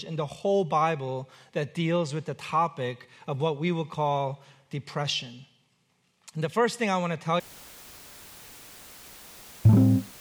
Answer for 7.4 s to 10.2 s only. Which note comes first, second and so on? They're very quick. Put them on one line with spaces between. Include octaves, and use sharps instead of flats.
A2 A3 G3 C4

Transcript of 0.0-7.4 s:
in the whole Bible that deals with the topic of what we would call depression. And the first thing I want to tell